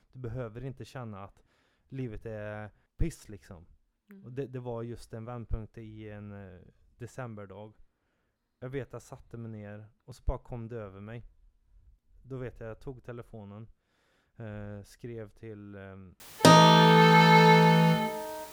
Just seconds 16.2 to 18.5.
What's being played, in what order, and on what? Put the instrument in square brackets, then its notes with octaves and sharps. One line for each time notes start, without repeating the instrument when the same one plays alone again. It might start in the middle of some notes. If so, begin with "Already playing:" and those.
[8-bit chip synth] E3 [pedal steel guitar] A3 G4 [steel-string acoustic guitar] D#4 [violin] A4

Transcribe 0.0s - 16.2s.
Du behöver inte känna att livet är piss liksom. Mm. Och det, det var just en vändpunkt i en eh, decemberdag. Jag vet att jag satte mig ner och så bara kom det över mig. Då vet jag, jag tog telefonen, eh, skrev till eh,